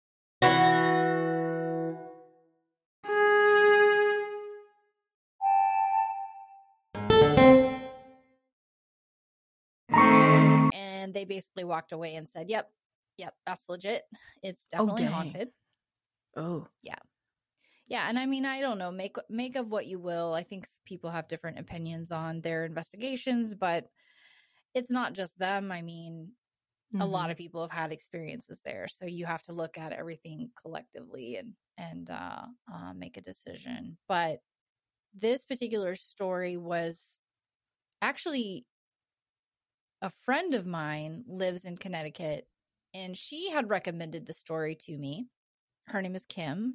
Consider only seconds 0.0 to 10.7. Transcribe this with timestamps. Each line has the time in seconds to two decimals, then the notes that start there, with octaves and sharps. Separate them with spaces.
0.42 E3 F#4
3.08 G#4
5.41 G5 A5
6.95 G#2
7.10 A4
7.22 D3
7.37 C4
9.94 D#3 A3 C4 A#5 C#6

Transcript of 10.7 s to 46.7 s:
And they basically walked away and said, Yep, yep, that's legit. It's definitely dang. haunted. Oh, Yeah, and I mean, I don't know, make make of what you will. I think people have different opinions on their investigations, but it's not just them. I mean, a lot of people have had experiences there, so you have to look at everything collectively and and uh, uh, make a decision. But this particular story was actually a friend of mine lives in Connecticut, and she had recommended the story to me. Her name is Kim.